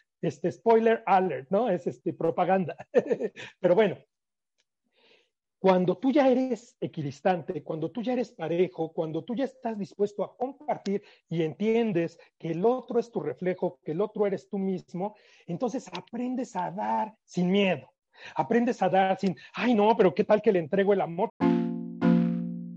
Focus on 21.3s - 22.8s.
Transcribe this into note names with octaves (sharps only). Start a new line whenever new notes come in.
F3 A#3 C#4 F4
F3 A#3 C#4 F4